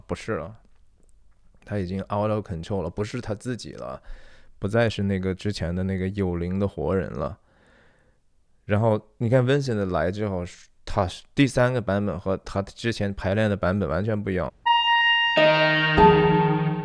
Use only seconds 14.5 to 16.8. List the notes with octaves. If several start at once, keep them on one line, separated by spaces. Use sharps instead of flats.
A#5
D#3 D#5
F3 G#4 A5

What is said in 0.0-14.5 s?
不是了，他已经 out of control 了，不是他自己了，不再是那个之前的那个有灵的活人了。然后你看 Vincent 来之后，他第三个版本和他之前排练的版本完全不一样。